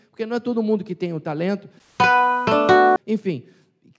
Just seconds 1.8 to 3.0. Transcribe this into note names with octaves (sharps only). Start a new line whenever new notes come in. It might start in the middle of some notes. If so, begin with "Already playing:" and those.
B3 B4
A3 D4
F#4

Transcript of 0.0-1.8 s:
Porque não é todo mundo que tem o talento.